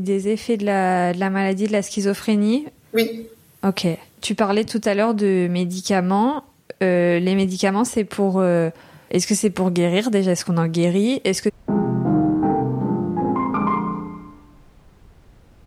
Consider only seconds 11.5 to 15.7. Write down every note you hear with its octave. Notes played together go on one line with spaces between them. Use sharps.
F2 C3 F3 G#3
D#2 D#3 G3 F5
D2 C3 G3 A#3 G5
G2 F3 G#3
A#2 G#3 C4 G#5
C6
F2 D3 G#3 D6
C6